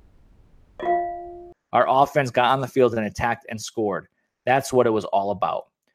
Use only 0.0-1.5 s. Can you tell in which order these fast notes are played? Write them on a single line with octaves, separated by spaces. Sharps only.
D#5 F4 F5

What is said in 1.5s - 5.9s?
Our offense got on the field and attacked and scored. That's what it was all about.